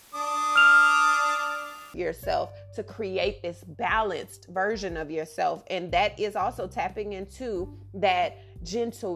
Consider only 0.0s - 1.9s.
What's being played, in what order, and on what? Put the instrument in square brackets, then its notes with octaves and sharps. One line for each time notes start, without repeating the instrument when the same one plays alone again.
[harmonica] D4 D#6
[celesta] F6 F7